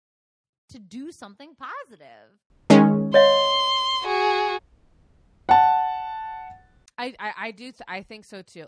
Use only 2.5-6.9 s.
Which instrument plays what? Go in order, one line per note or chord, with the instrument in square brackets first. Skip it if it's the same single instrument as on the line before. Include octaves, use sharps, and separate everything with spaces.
[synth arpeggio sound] D#3 G#3 C#4
[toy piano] C#5 D#5 F5 [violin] C6
[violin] F#4 G#4
[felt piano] F#5 A5